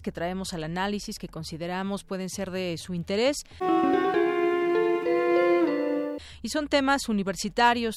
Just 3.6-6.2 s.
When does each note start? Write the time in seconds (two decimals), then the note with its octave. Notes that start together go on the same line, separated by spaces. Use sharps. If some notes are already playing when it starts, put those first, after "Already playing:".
Already playing: F#4
3.69 E4
3.83 C#4
3.93 G4
4.04 G4
4.14 F4 G#4
4.75 A4
5.06 F4 B4
5.36 C5
5.67 D4 B4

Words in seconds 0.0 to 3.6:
que traemos al análisis que consideramos pueden ser de su interés